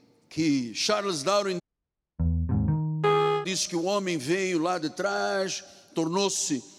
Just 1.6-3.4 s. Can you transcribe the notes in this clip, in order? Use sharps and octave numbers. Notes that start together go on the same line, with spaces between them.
E2
D#2 G#2 C3
D#3
G#4